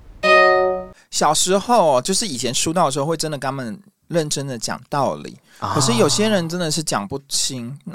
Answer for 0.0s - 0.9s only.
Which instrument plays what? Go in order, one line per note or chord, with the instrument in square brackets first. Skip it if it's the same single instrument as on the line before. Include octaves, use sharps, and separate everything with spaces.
[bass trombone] F#3 [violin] D#5